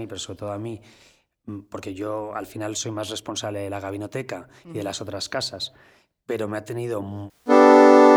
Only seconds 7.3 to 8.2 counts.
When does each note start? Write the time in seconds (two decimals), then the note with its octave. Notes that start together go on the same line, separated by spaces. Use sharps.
7.48 B3 D4 G4 A4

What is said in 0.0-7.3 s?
pero sobre todo a mí, mm, porque yo al final soy más responsable de la gabinoteca y de las otras casas, pero me ha tenido